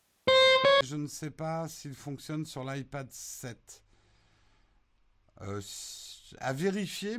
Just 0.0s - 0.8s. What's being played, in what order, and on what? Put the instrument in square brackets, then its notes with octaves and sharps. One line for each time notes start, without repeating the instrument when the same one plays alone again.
[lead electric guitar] C5
C#5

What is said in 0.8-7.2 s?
je ne sais pas s'il fonctionne sur l'iPad 7. Euh, à vérifier,